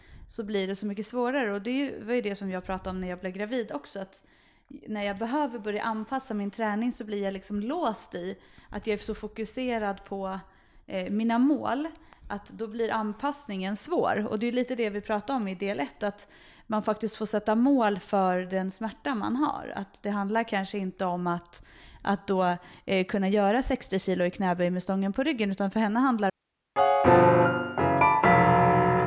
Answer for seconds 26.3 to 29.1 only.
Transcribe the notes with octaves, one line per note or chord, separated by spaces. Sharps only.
G#4 C#5 F5 F#5
G1 B2 F3 C5 A5
F6
F#2 C#3 E3
A5 B5 D6 D7
F1 B1 F#3 F5 B6